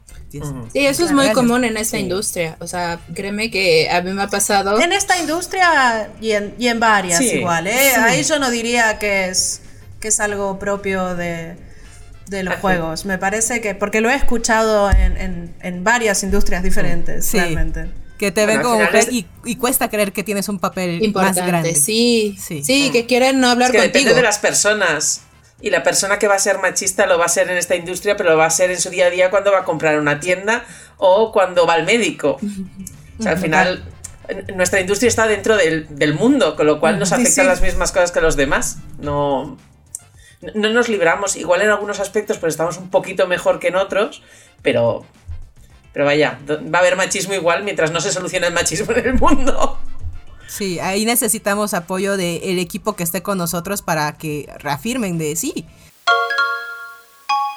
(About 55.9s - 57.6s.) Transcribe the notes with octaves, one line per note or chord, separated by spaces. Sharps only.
A#4 C#5 F5 C#6 F6
G#6
C#6 F6
G#5 C#6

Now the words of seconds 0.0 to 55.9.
Sí. Sí, eso es muy gracias. común en esta Sí. industria. O sea, créeme que a mí me ha pasado. En esta industria y en, y en varias Sí. igual, ¿eh? Ahí yo no diría que es, que es algo propio de, de los Ajá. juegos. Me parece que, porque lo he escuchado en, en- en varias industrias diferentes, Sí. realmente. Que te Bueno, ven como mujer y, y cuesta creer que tienes un papel Importante, más grande. sí, Sí. sí, que quieren no hablar Es que contigo. depende de las personas. Y la persona que va a ser machista lo va a ser en esta industria, pero lo va a ser en su día a día cuando va a comprar una tienda o cuando va al médico. O sea, al final, nuestra industria está dentro del, del mundo, con lo cual nos afectan sí. las mismas cosas que los demás. No, no nos libramos. Igual en algunos aspectos, pues estamos un poquito mejor que en otros, pero. Pero vaya, va a haber machismo igual mientras no se solucione el machismo en el mundo. Sí, ahí necesitamos apoyo del equipo que esté con nosotros para que reafirmen de sí.